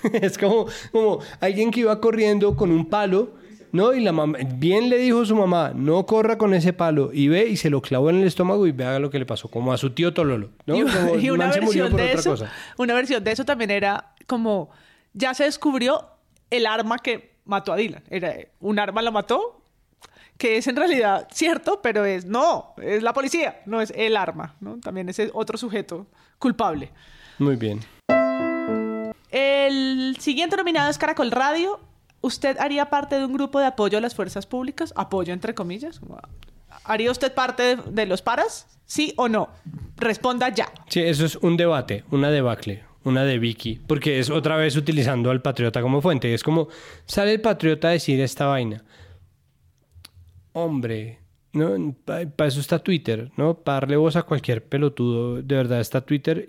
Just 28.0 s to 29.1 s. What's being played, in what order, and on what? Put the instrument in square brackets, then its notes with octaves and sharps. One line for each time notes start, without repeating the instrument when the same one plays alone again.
[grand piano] C4 E5
E4
A3